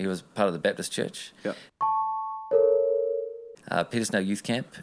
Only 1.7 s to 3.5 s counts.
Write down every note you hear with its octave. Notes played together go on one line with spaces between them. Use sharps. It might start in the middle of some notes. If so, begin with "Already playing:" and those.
A5 C#6
A4 A#4 C#5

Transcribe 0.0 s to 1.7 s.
He was part of the Baptist church, Yep.